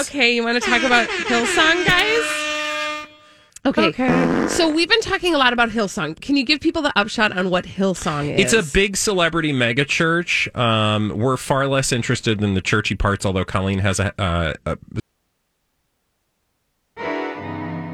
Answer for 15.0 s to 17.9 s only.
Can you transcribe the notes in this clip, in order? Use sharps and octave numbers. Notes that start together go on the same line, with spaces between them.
D4 E4 F#4 G#4 A#4 B4
G2 C#3 E3 B3 D#4